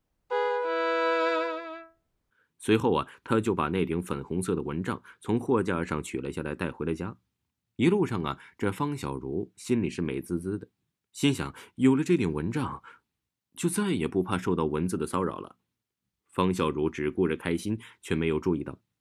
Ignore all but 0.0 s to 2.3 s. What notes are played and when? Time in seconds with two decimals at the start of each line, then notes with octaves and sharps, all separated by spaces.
0.31 G#4 B4
0.66 E4